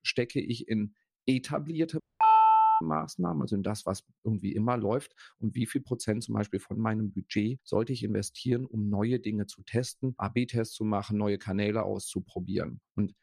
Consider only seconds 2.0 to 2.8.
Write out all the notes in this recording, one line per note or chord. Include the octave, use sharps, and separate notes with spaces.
A5 E6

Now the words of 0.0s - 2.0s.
stecke ich in etablierte